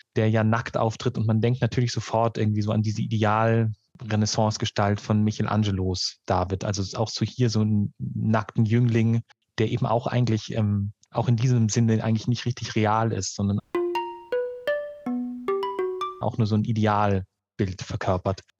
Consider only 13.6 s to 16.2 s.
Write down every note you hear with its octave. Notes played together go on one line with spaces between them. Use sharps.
F4
A#5
B4
D5
B3
G4
B5
F#4
D6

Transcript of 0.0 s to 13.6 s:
der ja nackt auftritt und man denkt natürlich sofort irgendwie so an diese Ideal Renaissance-Gestalt von Michelangelos David. Also auch so hier so einen nackten Jüngling, der eben auch eigentlich ähm, auch in diesem Sinne eigentlich nicht richtig real ist, sondern